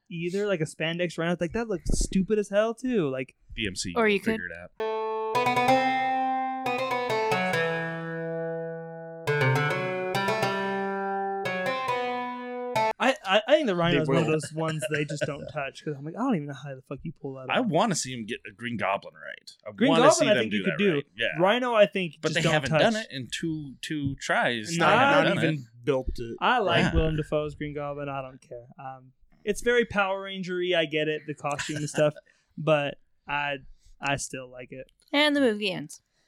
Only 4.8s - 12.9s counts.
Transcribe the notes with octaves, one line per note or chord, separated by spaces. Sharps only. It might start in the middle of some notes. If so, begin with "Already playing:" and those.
Already playing: A3
B3
B3
B3
C4
B3
C4
B3
A3
F#3
E3
D3
C3
D3
F#3
G3
A3
G3
F#3
C4
B3
A3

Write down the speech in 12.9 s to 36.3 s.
I, I, I think the rhino is one of those ones they just don't touch because I'm like, I don't even know how the fuck you pull that. Out. I want to see him get a Green Goblin right. I Green Goblin, see I think do you could do. right. Yeah, Rhino, I think, but just they don't haven't touch. done it in two two tries. No, They haven't not not even it. built it. I like Yeah. Willem Dafoe's Green Goblin. I don't care. Um, it's very Power Rangery. I get it, the costume and stuff, but I I still like it. And the movie ends.